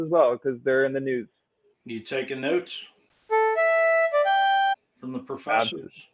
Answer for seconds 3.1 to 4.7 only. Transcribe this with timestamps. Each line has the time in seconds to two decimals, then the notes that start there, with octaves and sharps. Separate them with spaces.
3.31 A4
3.56 E5
4.13 D5
4.25 G5